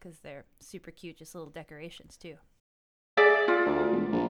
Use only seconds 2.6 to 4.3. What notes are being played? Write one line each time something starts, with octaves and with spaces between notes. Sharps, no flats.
G#4 D5 E5
F4
D2
E1
A#1